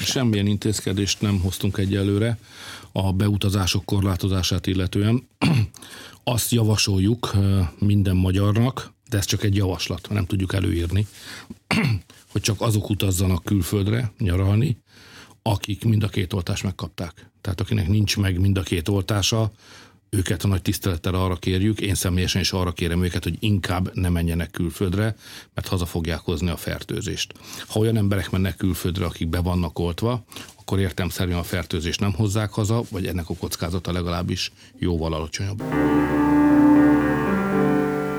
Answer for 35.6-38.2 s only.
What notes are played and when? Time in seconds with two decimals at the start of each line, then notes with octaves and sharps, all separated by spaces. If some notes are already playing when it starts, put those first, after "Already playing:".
Already playing: C3 D#3
35.72 D2 D4
35.90 D4
35.98 D2
36.07 D4
36.23 D#3
36.50 C3
36.76 D2
37.01 D2
37.27 G3
37.52 D3 C4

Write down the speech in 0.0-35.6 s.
Semmilyen intézkedést nem hoztunk egyelőre a beutazások korlátozását illetően. Azt javasoljuk minden magyarnak, de ez csak egy javaslat, nem tudjuk előírni, hogy csak azok utazzanak külföldre nyaralni, akik mind a két oltást megkapták. Tehát akinek nincs meg mind a két oltása, őket a nagy tisztelettel arra kérjük, én személyesen is arra kérem őket, hogy inkább ne menjenek külföldre, mert haza fogják hozni a fertőzést. Ha olyan emberek mennek külföldre, akik be vannak oltva, akkor értem szerint a fertőzést nem hozzák haza, vagy ennek a kockázata legalábbis jóval alacsonyabb